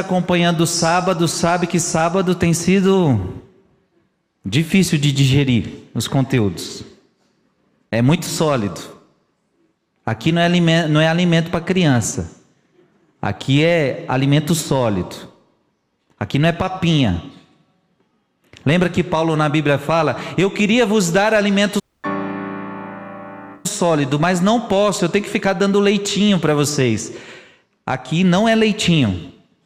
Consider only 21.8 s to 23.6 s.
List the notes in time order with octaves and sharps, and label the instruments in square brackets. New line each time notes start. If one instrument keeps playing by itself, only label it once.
[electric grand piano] A1 G3 D4 C#6 A6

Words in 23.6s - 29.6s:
sólido, mas não posso, eu tenho que ficar dando leitinho para vocês. Aqui não é leitinho,